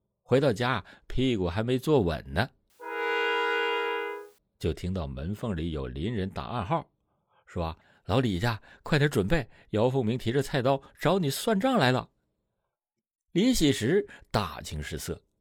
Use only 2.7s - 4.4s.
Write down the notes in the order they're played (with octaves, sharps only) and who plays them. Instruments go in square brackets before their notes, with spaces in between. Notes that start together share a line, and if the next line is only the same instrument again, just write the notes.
[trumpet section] E4 G#4 A#4 B4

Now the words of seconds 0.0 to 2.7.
回到家，屁股还没坐稳呢。